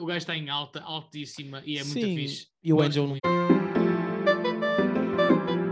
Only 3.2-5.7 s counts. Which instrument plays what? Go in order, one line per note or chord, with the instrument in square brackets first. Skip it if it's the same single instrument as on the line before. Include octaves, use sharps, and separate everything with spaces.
[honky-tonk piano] F3 [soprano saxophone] C5
[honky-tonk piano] E3 G3
F3 A3
[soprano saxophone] D5
B4
D5
[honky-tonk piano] G3 B3
A3 C4
[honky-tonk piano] F3 [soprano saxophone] D5
[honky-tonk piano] E3 G3 [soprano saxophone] C5
[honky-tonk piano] F3 [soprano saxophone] B4